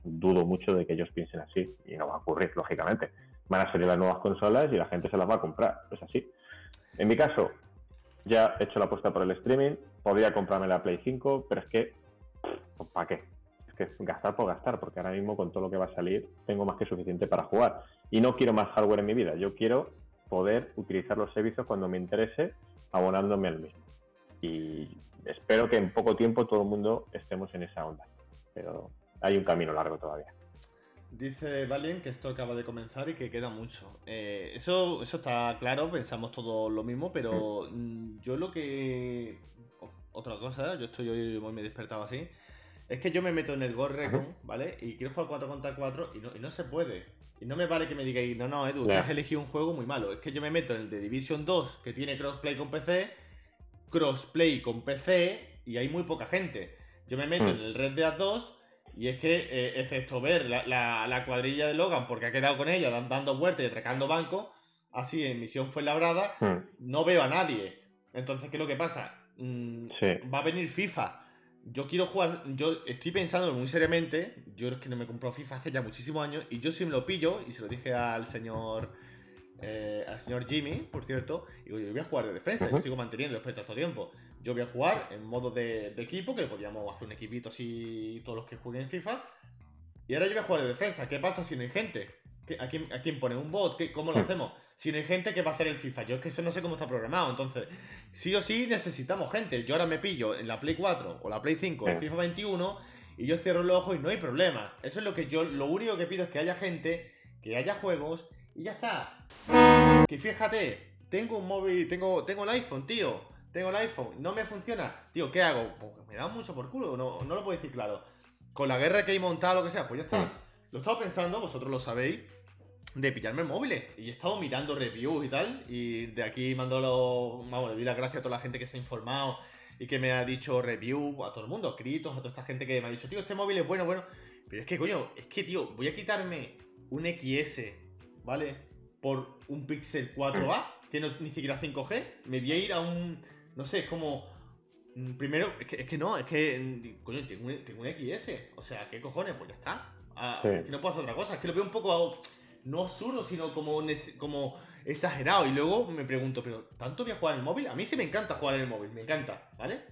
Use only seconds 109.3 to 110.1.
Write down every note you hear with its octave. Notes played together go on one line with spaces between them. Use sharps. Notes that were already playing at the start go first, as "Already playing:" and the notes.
D#2 D#3 B3 D#4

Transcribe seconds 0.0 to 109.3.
Dudo mucho de que ellos piensen así y no va a ocurrir, lógicamente. Van a salir las nuevas consolas y la gente se las va a comprar. Es así. En mi caso, ya he hecho la apuesta por el streaming. Podría comprarme la Play 5, pero es que, ¿para qué? Es gastar por gastar, porque ahora mismo con todo lo que va a salir tengo más que suficiente para jugar. Y no quiero más hardware en mi vida. Yo quiero poder utilizar los servicios cuando me interese, abonándome al mismo. Y espero que en poco tiempo todo el mundo estemos en esa onda. Pero hay un camino largo todavía. Dice Valiant que esto acaba de comenzar y que queda mucho. Eh, eso, eso está claro, pensamos todos lo mismo, pero mm, yo lo que. otra cosa, yo estoy hoy muy me he despertado así. Es que yo me meto en el Ghost Recon, ¿vale? Y quiero jugar 4 contra 4 y no, y no se puede. Y no me vale que me digáis, no, no, Edu, has elegido un juego muy malo. Es que yo me meto en el de Division 2, que tiene crossplay con PC, crossplay con PC, y hay muy poca gente. Yo me meto Hmm. en el Red Dead 2 y es que, eh, excepto ver la, la- la cuadrilla de Logan, porque ha quedado con ella dan- dando vueltas y atracando bancos, así en misión fue labrada, Hmm, no veo a nadie. Entonces, ¿qué es lo que pasa? Mm, Sí. Va a venir FIFA. Yo quiero jugar, yo estoy pensando muy seriamente, yo es que no me compró FIFA hace ya muchísimos años, y yo si me lo pillo, y se lo dije al señor eh, al señor Jimmy, por cierto, digo, yo voy a jugar de defensa, yo sigo manteniendo respecto a todo tiempo. Yo voy a jugar en modo de, de equipo, que podríamos hacer un equipito así todos los que jueguen en FIFA. Y ahora yo voy a jugar de defensa. ¿Qué pasa si no hay gente? ¿Qué- a, quién, ¿A quién pone un bot? ¿Qué- ¿Cómo lo Hmm. hacemos? Si no hay gente, ¿qué va a hacer el FIFA? Yo es que eso no sé cómo está programado. Entonces, sí o sí necesitamos gente. Yo ahora me pillo en la Play 4 o la Play 5 el Sí. FIFA 21 y yo cierro los ojos y no hay problema. Eso es lo que yo, lo único que pido es que haya gente, que haya juegos y ya está.